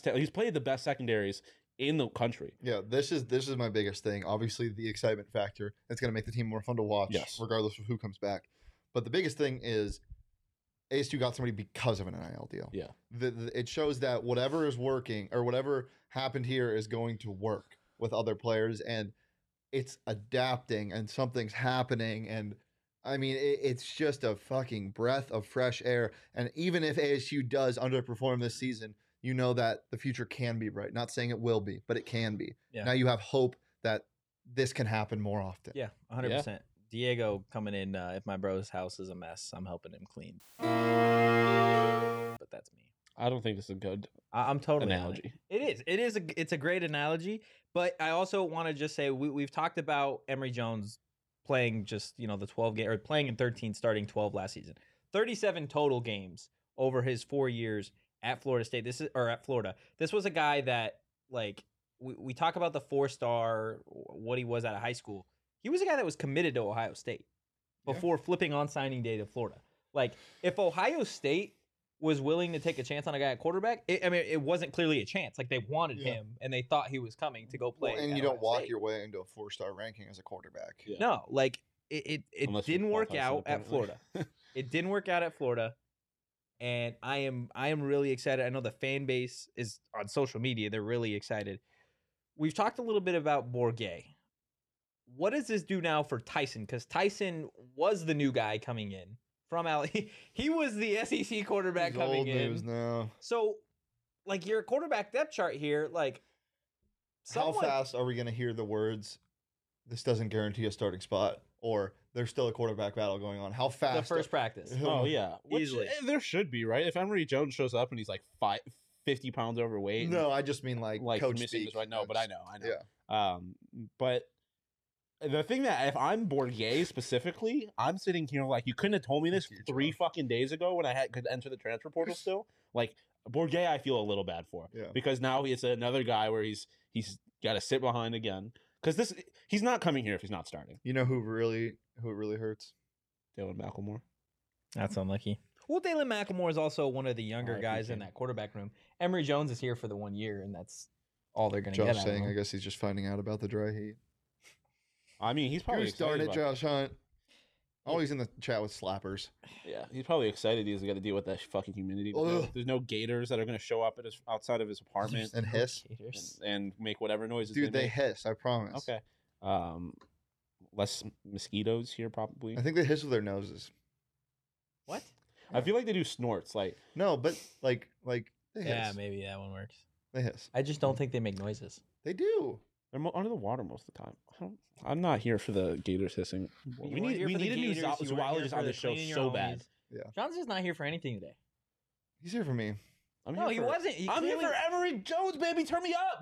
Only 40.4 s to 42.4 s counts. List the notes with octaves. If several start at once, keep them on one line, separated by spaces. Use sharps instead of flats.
A#2 A#3 E4
F4
G4
A4
A#4